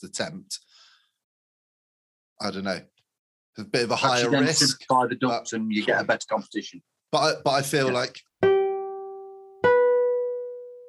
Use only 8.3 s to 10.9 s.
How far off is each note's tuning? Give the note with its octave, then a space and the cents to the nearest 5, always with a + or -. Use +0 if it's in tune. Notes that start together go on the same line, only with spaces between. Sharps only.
G4 -15
B4 -10